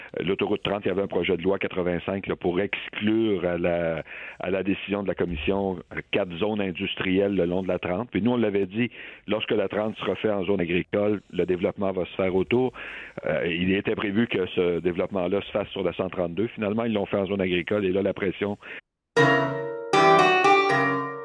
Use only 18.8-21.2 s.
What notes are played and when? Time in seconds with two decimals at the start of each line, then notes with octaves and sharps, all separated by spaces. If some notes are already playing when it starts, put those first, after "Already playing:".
19.16 E2 C#3 E3 A#4
19.93 F#2 E3 G3 G4
20.19 F#4
20.44 G4
20.69 F#2 C#3 A#4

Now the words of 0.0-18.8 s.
l'autoroute 30. Il y avait un projet de loi 85 là, pour exclure à la à la décision de la commission euh, quatre zones industrielles le long de la 30. Puis nous, on l'avait dit, lorsque la 30 sera fait en zone agricole, le développement va se faire autour. Euh, il était prévu que ce développement-là se fasse sur la 132. Finalement, ils l'ont fait en zone agricole et là, la pression